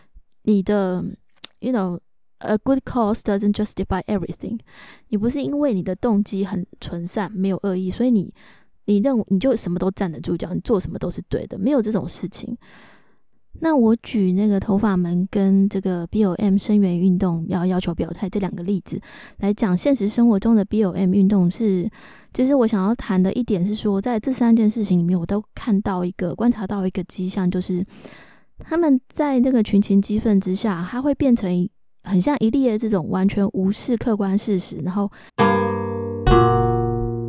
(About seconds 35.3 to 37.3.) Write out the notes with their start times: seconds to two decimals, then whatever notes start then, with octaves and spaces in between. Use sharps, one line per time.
35.38 G2 A#3 C#5
36.27 F#1 A#2 F#4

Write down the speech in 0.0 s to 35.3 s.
你的，you know，a good cause doesn't justify everything。你不是因为你的动机很纯善，没有恶意，所以你。你认为你就什么都站得住脚，你做什么都是对的，没有这种事情。那我举那个头发门跟这个 B O M 声援运动要要求表态这两个例子 来讲，现实生活中的 B O M 运动是，其实我想要谈的一点是说，在这三件事情里面，我都看到一个观察到一个迹象，就是他们在那个群情激愤之下，他会变成很像一列这种完全无视客观事实，然后